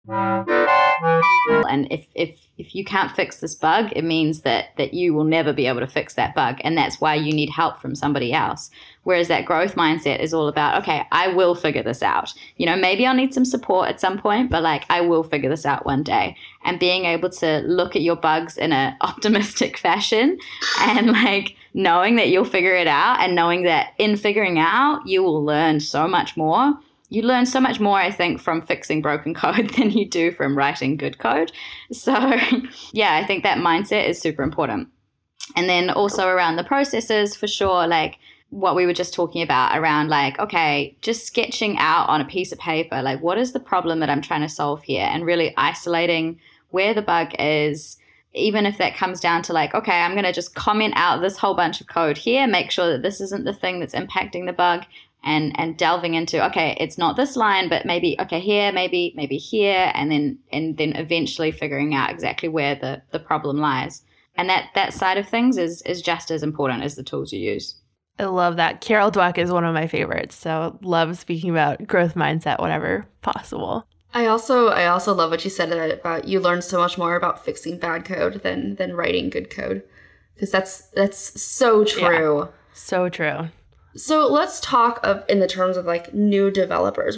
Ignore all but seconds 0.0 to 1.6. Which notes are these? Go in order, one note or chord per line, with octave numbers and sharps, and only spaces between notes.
A2 G3
B3 D#4 F4 A4 B4 D5
C#5 D5 F#5 G5 A5 C6
E3
B5 D6
D#3 G#3 A3 C#4 E4 A#4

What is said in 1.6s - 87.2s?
And if, if if you can't fix this bug, it means that that you will never be able to fix that bug, and that's why you need help from somebody else. Whereas that growth mindset is all about, okay, I will figure this out. You know, maybe I'll need some support at some point, but like I will figure this out one day. And being able to look at your bugs in an optimistic fashion and like knowing that you'll figure it out and knowing that in figuring out you will learn so much more you learn so much more, I think, from fixing broken code than you do from writing good code. So, yeah, I think that mindset is super important. And then also around the processes, for sure, like what we were just talking about around like, okay, just sketching out on a piece of paper, like, what is the problem that I'm trying to solve here? And really isolating where the bug is even if that comes down to like, okay, I'm going to just comment out this whole bunch of code here, make sure that this isn't the thing that's impacting the bug, and and delving into okay it's not this line but maybe okay here maybe maybe here and then and then eventually figuring out exactly where the the problem lies. And that that side of things is is just as important as the tools you use. I love that. Carol dweck is one of my favorites so love speaking about growth mindset whenever possible. I also I also love what you said about you learn so much more about fixing bad code than than writing good code because that's that's so true. Yeah, so true. So let's talk of in the terms of like new developers.